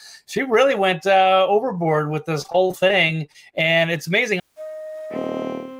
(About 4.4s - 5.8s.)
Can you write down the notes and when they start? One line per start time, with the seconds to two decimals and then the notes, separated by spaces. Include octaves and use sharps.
4.57 D#5
5.11 D#1 C4